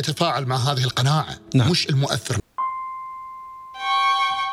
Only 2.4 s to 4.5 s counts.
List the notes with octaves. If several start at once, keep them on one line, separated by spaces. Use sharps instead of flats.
C6
G5 C#6